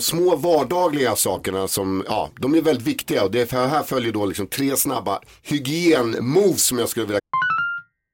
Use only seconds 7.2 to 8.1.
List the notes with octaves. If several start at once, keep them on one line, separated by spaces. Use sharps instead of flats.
C6
F#6
E6
F6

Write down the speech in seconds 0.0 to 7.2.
små vardagliga sakerna som, ja, de är väldigt viktiga. Och det är för här följer då liksom tre snabba hygien-moves som jag skulle vilja